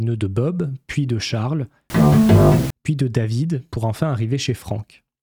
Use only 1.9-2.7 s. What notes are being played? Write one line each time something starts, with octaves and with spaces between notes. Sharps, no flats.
D2
A3
G1
C2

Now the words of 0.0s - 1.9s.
nœuds de Bob, puis de Charles,